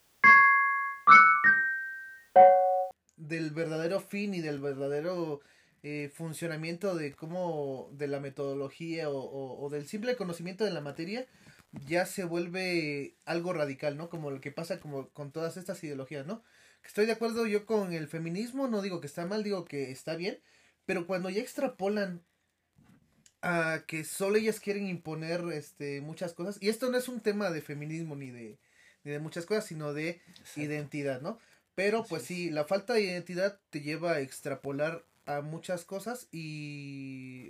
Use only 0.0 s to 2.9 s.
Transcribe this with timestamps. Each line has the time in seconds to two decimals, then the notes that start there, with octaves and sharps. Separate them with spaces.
0.24 C#6 G#6 C7
1.07 D6 E6 F#6 C#7
1.44 G6 A#6
2.36 C#5 F#5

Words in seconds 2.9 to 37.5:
del verdadero fin y del verdadero eh, funcionamiento de cómo, de la metodología o, o, del simple conocimiento de la materia, ya se vuelve algo radical, ¿no? Como lo que pasa como con todas estas ideologías, ¿no? Estoy de acuerdo yo con el feminismo, no digo que está mal, digo que está bien, pero cuando ya extrapolan a que solo ellas quieren imponer este muchas cosas, y esto no es un tema de feminismo ni de, ni de muchas cosas, sino de identidad, ¿no? Pero pues sí, la falta de identidad te lleva a extrapolar a muchas cosas y